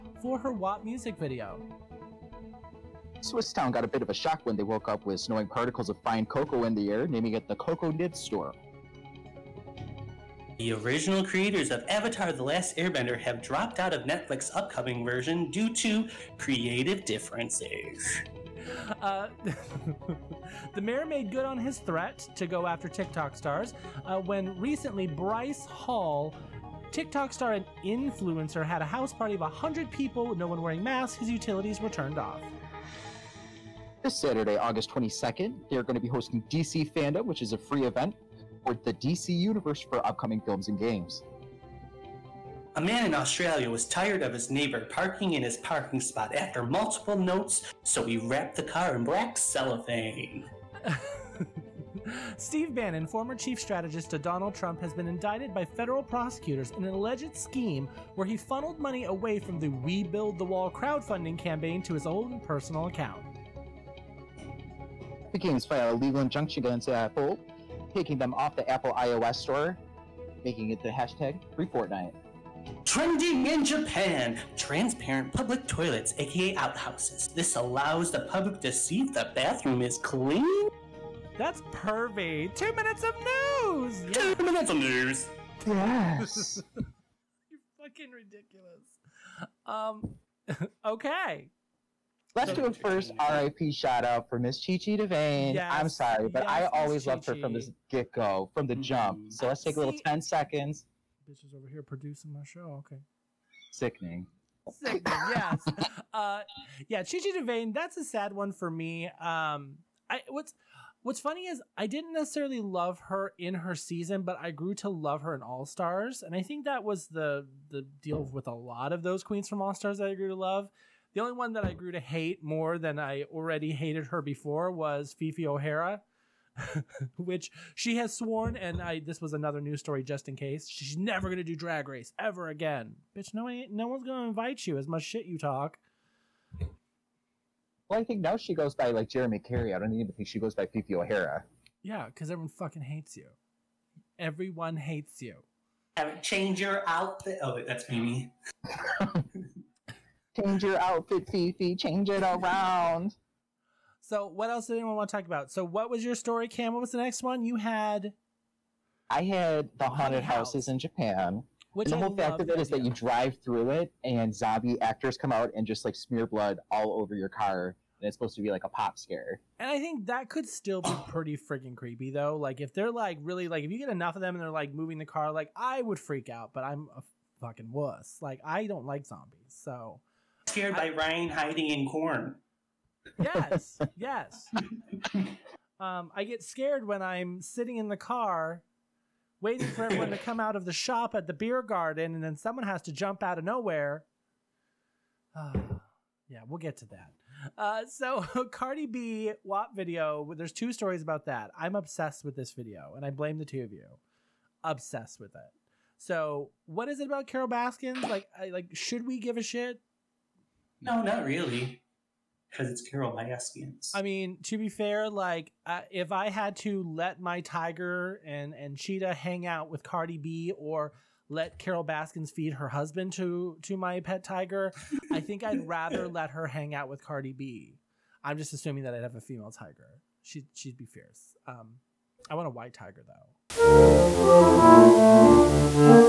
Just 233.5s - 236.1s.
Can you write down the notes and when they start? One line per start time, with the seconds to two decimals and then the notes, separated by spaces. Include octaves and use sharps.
233.58 D2 A#4
233.75 F3
233.90 F3
234.06 F2
234.23 F3 G4
234.39 F2 E4
234.55 A#2 E4
234.72 A3
234.88 A3
235.04 A#2
235.21 D2 D4
235.37 D2
235.54 D3
235.70 D3
235.85 A#3 C4